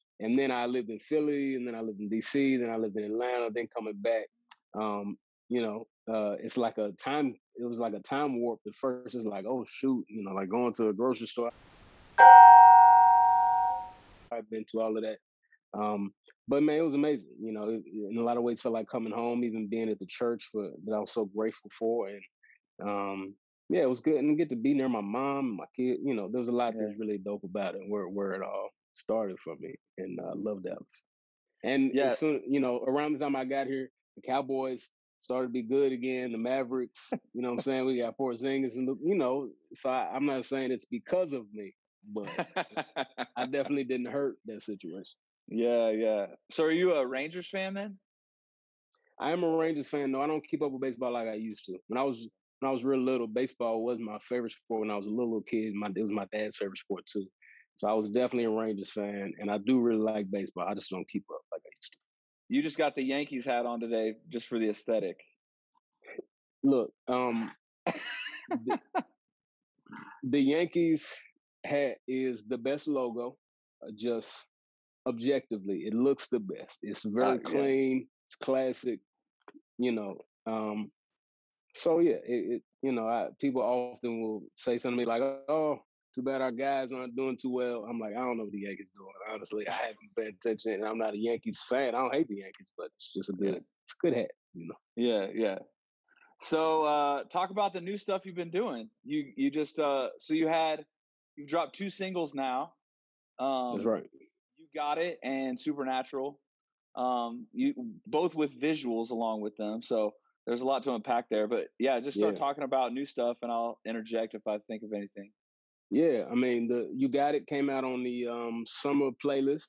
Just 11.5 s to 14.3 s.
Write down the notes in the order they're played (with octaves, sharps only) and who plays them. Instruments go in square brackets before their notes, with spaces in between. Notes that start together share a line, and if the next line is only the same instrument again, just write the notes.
[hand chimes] C5 F#5 G5 A#5 G6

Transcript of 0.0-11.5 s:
and then I lived in Philly, and then I lived in D.C., then I lived in Atlanta, then coming back. Um, you know, uh, it's like a time. It was like a time warp. At first, it's like, oh shoot, you know, like going to a grocery store.